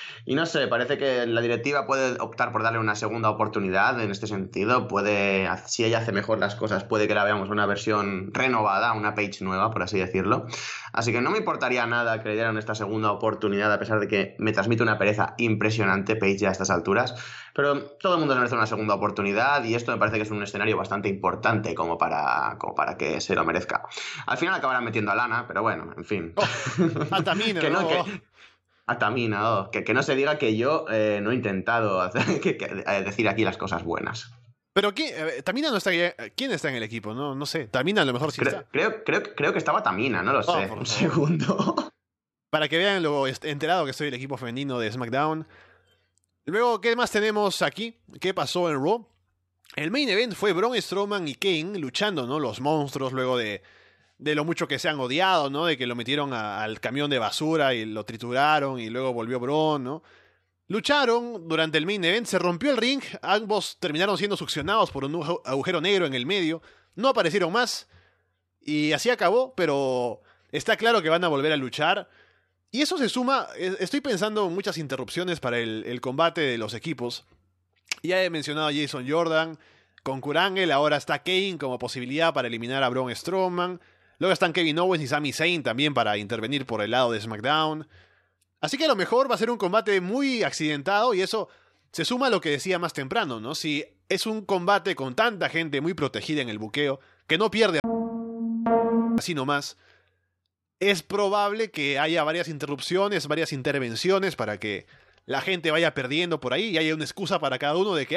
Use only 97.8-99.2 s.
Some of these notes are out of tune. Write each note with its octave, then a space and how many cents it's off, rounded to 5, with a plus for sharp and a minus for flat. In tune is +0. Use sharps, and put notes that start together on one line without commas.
A#3 -35
A#3 -25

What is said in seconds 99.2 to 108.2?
así nomás, es probable que haya varias interrupciones, varias intervenciones para que la gente vaya perdiendo por ahí y haya una excusa para cada uno de que,